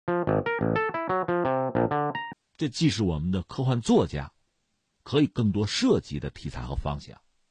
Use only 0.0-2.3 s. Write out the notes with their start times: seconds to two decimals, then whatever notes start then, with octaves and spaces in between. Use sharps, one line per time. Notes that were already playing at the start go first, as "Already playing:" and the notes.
0.08 F3
0.27 G#1
0.46 A#4
0.61 A1
0.76 A4
0.94 E4
1.09 F#3
1.28 F3
1.45 C3
1.75 A#1
1.91 D3
2.15 A#5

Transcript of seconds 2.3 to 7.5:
这既是我们的科幻作家可以更多涉及的题材和方向，